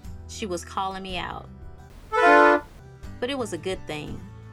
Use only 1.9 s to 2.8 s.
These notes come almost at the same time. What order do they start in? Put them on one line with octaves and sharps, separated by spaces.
A4 B4 F4 D4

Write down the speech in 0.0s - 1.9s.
she was calling me out,